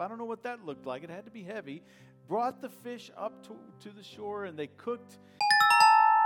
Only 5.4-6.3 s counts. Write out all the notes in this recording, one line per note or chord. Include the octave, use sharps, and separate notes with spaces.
G#5
A6
E6
A#5
A5